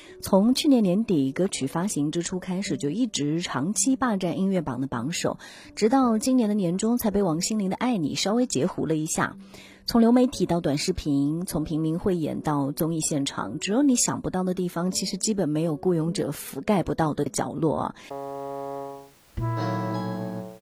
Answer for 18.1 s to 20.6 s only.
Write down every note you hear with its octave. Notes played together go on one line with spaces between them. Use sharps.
C#3
A#2 E4
A2 D#3 F#3 A#3
B1 G#5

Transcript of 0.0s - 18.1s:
从去年年底歌曲发行之初开始，就一直长期霸占音乐榜的榜首，直到今年的年中才被王心凌的《爱你》稍微截胡了一下。从流媒体到短视频，从平民汇演到综艺现场，只有你想不到的地方，其实基本没有《孤勇者》覆盖不到的角落。